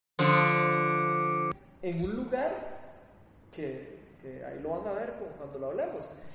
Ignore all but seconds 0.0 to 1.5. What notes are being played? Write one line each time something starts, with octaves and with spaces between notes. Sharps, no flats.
D3 F3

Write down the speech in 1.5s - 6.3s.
en un lugar que, ahí lo van a ver cu- cuando lo hablemos.